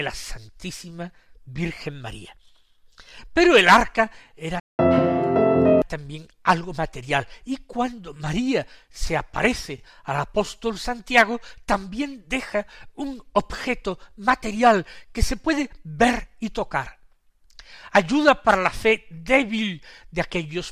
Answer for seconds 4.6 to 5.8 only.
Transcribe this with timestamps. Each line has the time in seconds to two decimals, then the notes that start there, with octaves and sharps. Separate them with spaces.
4.79 F2 E5
4.98 F3
5.18 C3
5.36 A3 E5
5.55 F2
5.65 D#5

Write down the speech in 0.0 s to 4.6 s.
la Santísima Virgen María. Pero el arca era